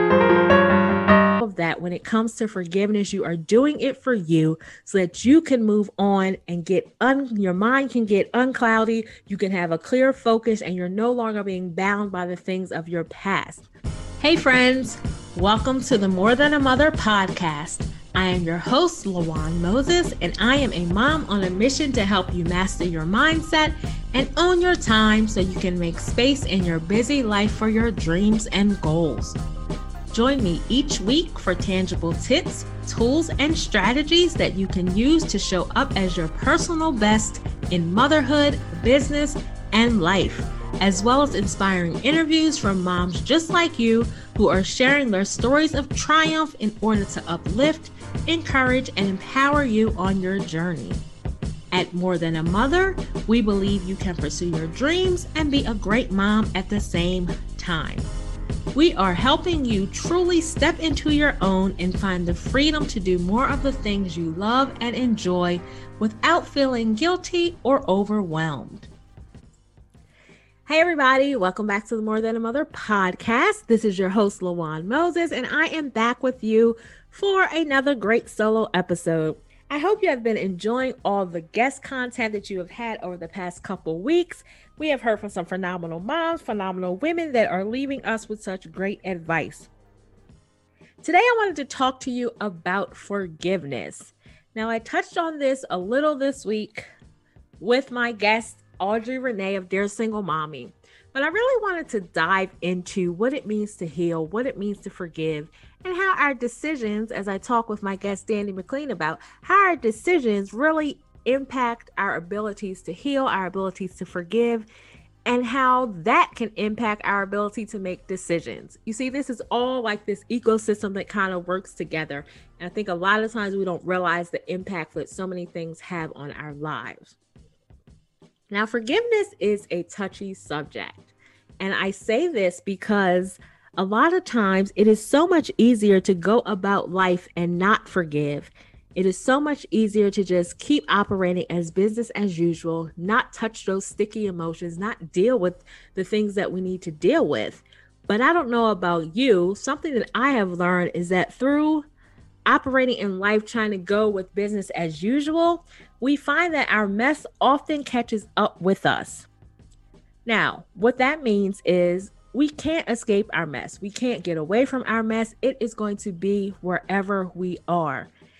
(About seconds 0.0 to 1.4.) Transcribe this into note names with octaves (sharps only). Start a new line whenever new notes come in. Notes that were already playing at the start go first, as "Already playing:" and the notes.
Already playing: F3 G#4
G2 C5
A#4
F3
C5
G2 C#5
G2
G2
G2 D#5